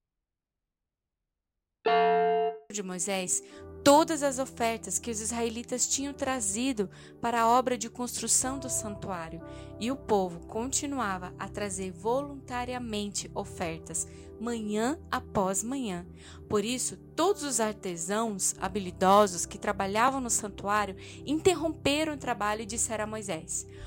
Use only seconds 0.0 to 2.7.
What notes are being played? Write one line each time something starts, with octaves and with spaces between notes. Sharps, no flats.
A4 F5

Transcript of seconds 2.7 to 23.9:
de Moisés todas as ofertas que os israelitas tinham trazido para a obra de construção do santuário, e o povo continuava a trazer voluntariamente ofertas, manhã após manhã. Por isso, todos os artesãos habilidosos que trabalhavam no santuário interromperam o trabalho e disseram a Moisés: